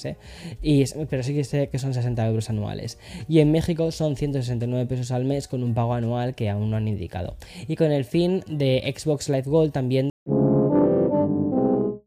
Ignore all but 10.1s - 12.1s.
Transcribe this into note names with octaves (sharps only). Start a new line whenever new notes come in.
D2 C#3 F3 G#3
G1 F2 C3 E3 G3 D4
G#1 G2 D3 D4
C2 B2 G#3 C4